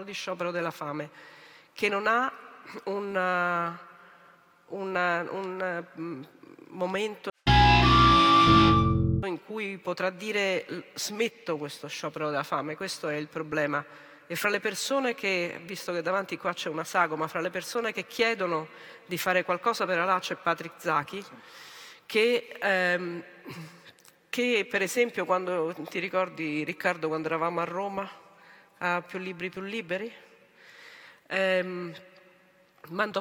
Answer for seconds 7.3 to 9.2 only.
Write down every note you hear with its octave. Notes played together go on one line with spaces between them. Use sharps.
B1 F4 G#5 B5
E3 C#4 D6
F1 A2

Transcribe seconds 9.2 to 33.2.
in cui potrà dire smetto questo sciopero della fame, questo è il problema. E fra le persone che, visto che davanti qua c'è una sagoma, fra le persone che chiedono di fare qualcosa per Allah c'è Patrick Zaki, che, ehm, che per esempio quando ti ricordi Riccardo quando eravamo a Roma a Più Libri Più Liberi, ehm, mandò